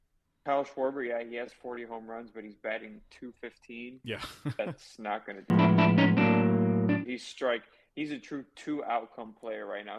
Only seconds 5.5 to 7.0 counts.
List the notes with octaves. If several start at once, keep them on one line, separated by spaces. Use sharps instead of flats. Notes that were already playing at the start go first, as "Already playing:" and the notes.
Already playing: A2 F3 G#3 B3
D4 E4
D4 E4
C#4 D#4
A2 F#3 A#3 C4 D4
D4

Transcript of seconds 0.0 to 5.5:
Kyle Schwarber, yeah, he has 40 home runs, but he's batting 215. Yeah. That's not going to.